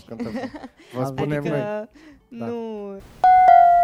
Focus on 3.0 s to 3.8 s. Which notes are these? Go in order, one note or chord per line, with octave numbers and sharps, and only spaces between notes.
F#5
F5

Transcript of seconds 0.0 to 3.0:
cântă frumos. Vă spunem adică noi. Da. nu...